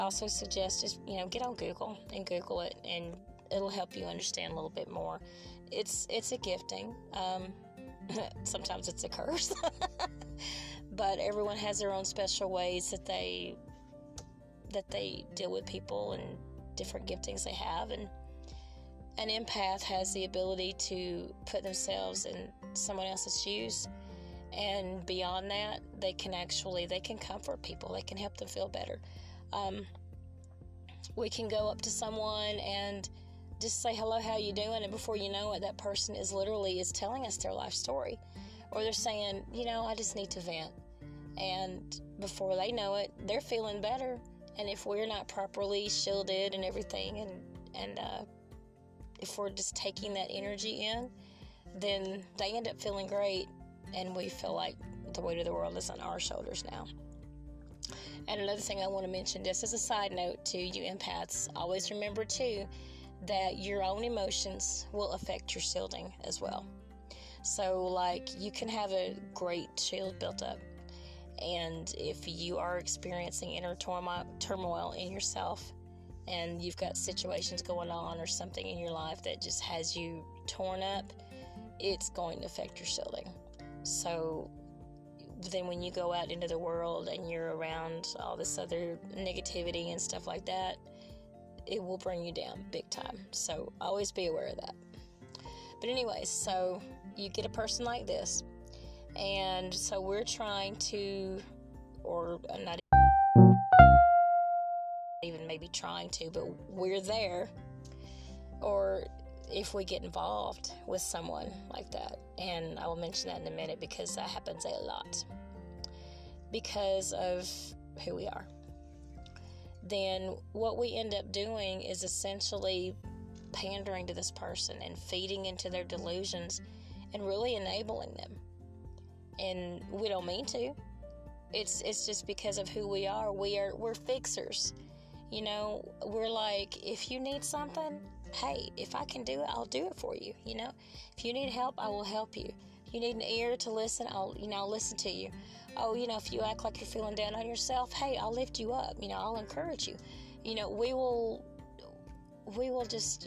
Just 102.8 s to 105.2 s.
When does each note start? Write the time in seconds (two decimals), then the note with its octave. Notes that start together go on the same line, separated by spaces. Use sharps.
102.92 C2 G5
103.36 A#2 F#3
103.73 F#5
103.79 C2 F5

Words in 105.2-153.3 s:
even maybe trying to, but we're there or if we get involved with someone like that. And I will mention that in a minute because that happens a lot because of who we are. Then what we end up doing is essentially pandering to this person and feeding into their delusions and really enabling them. And we don't mean to. It's it's just because of who we are. We are we're fixers. You know, we're like if you need something, hey, if I can do it, I'll do it for you. You know, if you need help, I will help you. You need an ear to listen, I'll, you know, I'll listen to you. Oh, you know, if you act like you're feeling down on yourself, hey, I'll lift you up. You know, I'll encourage you. You know, we will, we will just,